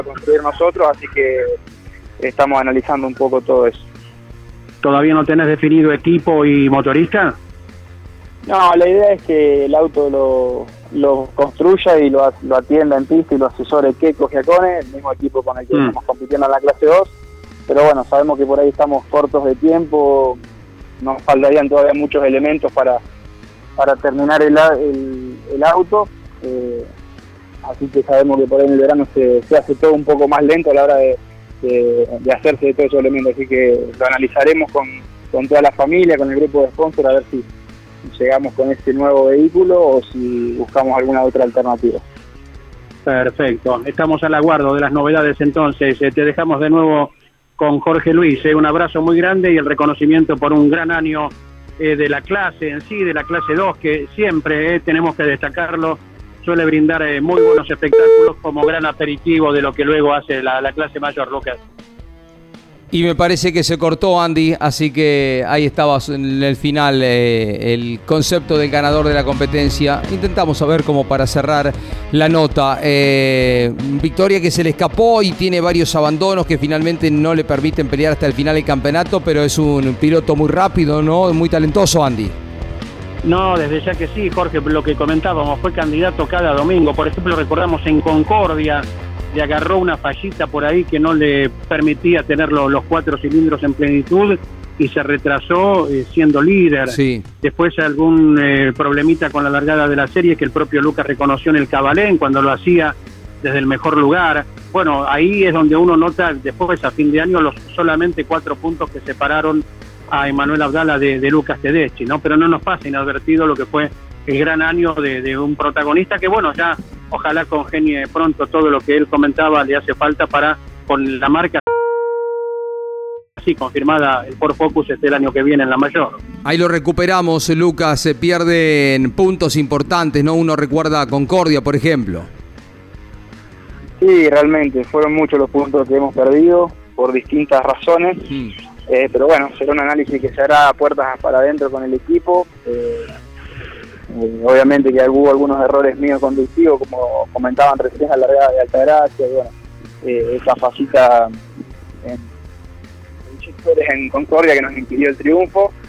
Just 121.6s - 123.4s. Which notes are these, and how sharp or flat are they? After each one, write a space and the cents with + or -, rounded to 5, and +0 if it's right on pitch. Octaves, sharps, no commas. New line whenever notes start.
A#4 +15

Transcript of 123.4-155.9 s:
así confirmada, el Ford Focus esté el año que viene en la mayor. Ahí lo recuperamos, Lucas. Se pierden puntos importantes, ¿no? Uno recuerda a Concordia, por ejemplo. Sí, realmente, fueron muchos los puntos que hemos perdido por distintas razones. Mm. Eh, pero bueno, será un análisis que se hará puertas para adentro con el equipo. Eh, eh, obviamente que hubo algunos errores míos conductivos, como comentaban recién, a la de Altagracia, y bueno, eh, esa facita en, en Concordia que nos impidió el triunfo.